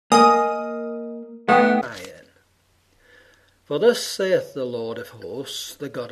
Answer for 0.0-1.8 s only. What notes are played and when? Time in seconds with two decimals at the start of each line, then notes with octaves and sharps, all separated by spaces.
0.12 A#3 A#4 D#5 G#5 D#6
1.49 A3 B3 D#4 G5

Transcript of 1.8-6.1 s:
iron. For thus saith the Lord of hosts, the God